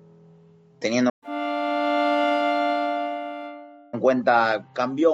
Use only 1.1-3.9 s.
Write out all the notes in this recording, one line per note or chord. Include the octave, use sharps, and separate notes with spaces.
D4 F5